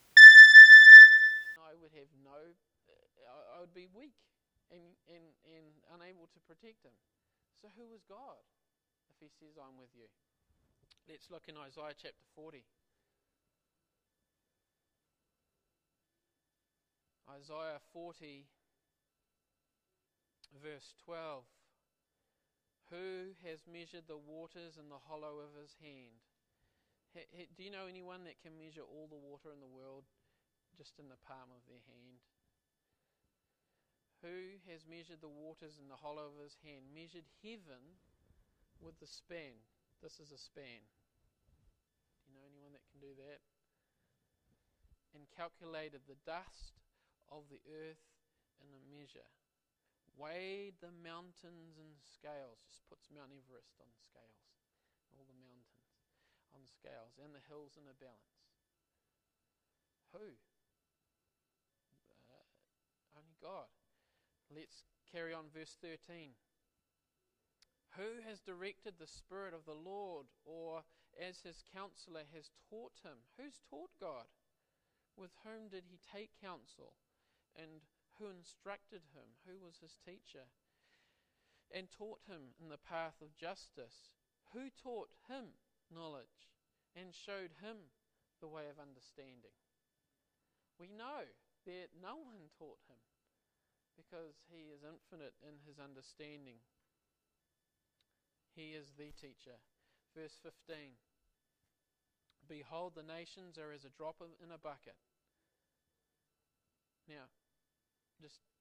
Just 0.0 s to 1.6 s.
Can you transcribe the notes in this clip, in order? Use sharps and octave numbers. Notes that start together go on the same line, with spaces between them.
A6